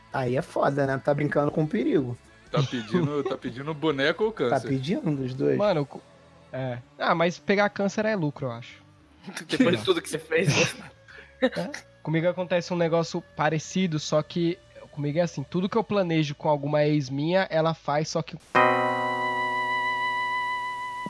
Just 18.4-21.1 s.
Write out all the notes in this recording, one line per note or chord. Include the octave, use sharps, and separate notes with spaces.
B2 C4 D#5 B5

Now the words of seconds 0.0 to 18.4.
Aí é foda, né? Tá brincando com perigo. Tá pedindo, tá pedindo boneco ou Tá câncer? pedindo um dos dois? Mano, é. Ah, mas pegar câncer é lucro, eu acho. Depois de tudo que você fez. né? Comigo acontece um negócio parecido, só que comigo é assim, tudo que eu planejo com alguma ex minha, ela faz só que